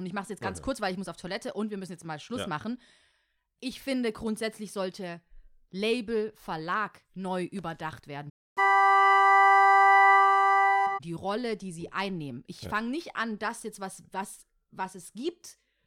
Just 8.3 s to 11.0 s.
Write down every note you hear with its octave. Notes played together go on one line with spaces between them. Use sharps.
G4 B5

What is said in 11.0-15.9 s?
Die Rolle, die sie einnehmen. Ich fange nicht an, das jetzt, was, was, was es gibt,